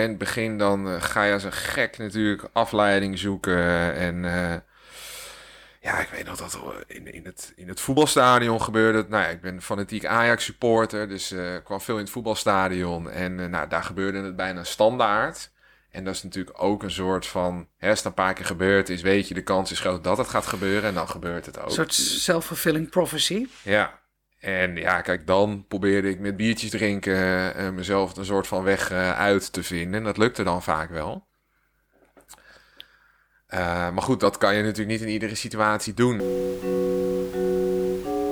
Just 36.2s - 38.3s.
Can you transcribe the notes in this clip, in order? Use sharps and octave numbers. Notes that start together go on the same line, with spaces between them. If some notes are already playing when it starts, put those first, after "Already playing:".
Already playing: F#3 C#4 F#4 B4
F#3 C#4 F#4 B4
F#3 C#4 F#4 B4
D4 G#4 C#5 F#5